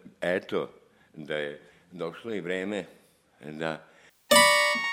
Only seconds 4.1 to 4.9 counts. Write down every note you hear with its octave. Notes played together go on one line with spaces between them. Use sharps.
D5 A#5 B5 C#6